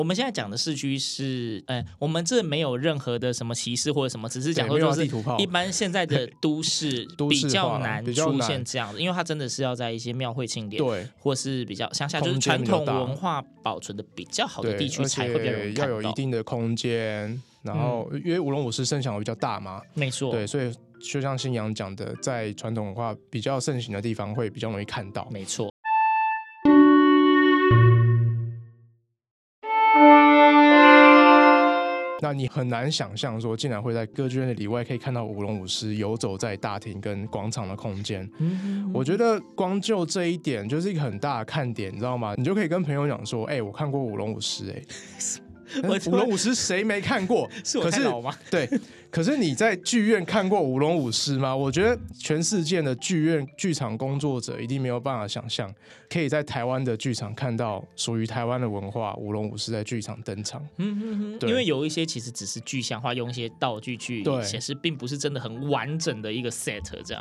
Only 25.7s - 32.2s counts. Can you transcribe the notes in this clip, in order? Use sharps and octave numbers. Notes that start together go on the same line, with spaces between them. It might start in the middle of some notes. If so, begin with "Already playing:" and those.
A5
D4 F#4
A#2
A4
D4
F4 C5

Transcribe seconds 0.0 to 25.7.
我们现在讲的市区是，哎，我们这没有任何的什么歧视或者什么，只是讲说就是一般现在的 都市比较难出现这样的，因为它真的是要在一些庙会庆典，对，或是比较乡下，就是传统文化保存的比较。好的地区才会比较有要有一定的空间，然后因为舞龙舞狮声响比较大嘛，没错，对，所以就像新阳讲的，在传统文化比较盛行的地方会比较容易看到，没错。